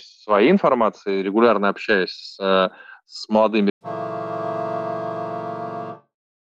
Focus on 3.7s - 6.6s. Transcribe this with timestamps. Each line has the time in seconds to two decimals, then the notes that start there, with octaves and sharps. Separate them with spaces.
3.84 A#2 C#3 E3 F#3 A3 A#3